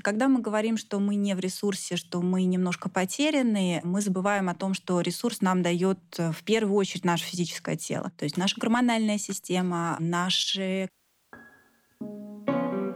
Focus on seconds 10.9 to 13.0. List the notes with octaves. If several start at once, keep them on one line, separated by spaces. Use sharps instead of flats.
G#6
G#3
F3 B3 C#4 F4 C#5
G3